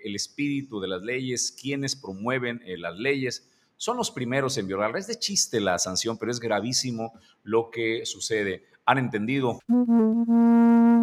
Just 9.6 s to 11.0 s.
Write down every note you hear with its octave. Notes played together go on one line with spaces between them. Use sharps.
A#3
B3
A#3
A3
A#3
A#3